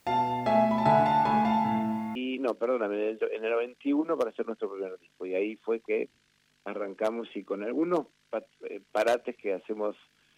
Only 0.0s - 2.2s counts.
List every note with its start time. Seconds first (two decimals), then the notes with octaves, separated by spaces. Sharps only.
0.07 B2 F5 A5
0.46 A3 E5 G#5
0.71 B5
0.78 A5
0.85 D3 E5 G#5
1.05 F5 A5
1.25 A3 G#5 B5
1.45 F5 A5
1.65 A2